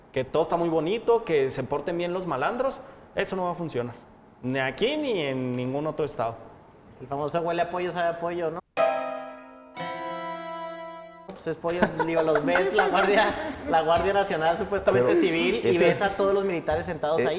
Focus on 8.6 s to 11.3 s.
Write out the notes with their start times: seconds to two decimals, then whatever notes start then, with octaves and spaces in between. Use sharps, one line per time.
8.77 C4 E4 A#4 D#5 E5 D#6
9.77 F3 E4 F#5 B5